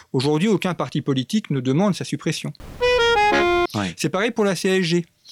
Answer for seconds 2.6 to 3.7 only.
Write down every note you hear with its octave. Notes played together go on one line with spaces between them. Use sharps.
B4
A#4
G#4
G#3 C#4 F4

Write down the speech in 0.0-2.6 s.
Aujourd'hui, aucun parti politique ne demande sa suppression.